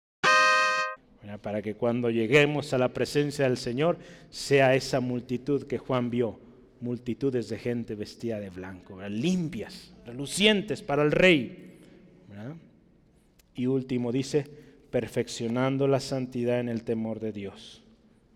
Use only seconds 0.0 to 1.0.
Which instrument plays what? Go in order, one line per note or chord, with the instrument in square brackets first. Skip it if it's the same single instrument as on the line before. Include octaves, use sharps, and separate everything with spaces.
[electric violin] C5 D#5